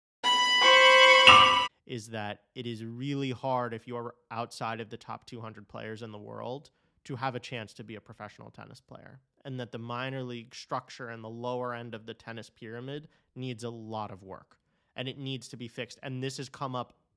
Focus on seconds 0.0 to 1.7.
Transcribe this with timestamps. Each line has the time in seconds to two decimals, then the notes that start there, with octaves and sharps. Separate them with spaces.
0.24 B5
0.61 C5 C#6
1.27 D6 F7